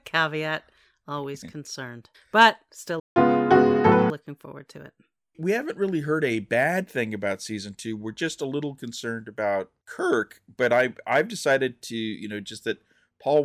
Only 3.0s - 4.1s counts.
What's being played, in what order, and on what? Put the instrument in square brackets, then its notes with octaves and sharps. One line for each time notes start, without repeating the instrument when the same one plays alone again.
[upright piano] C#3 G#3 B3 F4
C#3 G#3 B3 F#4
A2 F#3 B3 A4
B4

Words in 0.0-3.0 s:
caveat, always concerned, but still